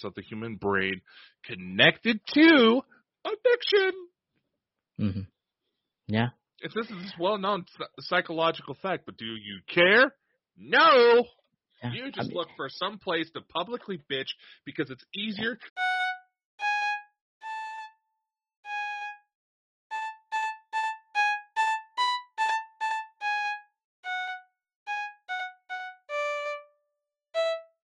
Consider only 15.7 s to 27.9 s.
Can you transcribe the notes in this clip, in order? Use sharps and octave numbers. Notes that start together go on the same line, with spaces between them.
F#5
G#5
A5
G#5
A5
A5
A5
G#5
A5
B5
A5
A5
G#5
F#5
G#5
F#5
F#5
D5
E5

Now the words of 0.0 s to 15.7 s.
of the human brain connected to addiction. Mm-hmm. Yeah. If this is a well-known psy- psychological fact, but do you care? No. You I just mean, look for some place to publicly bitch because it's easier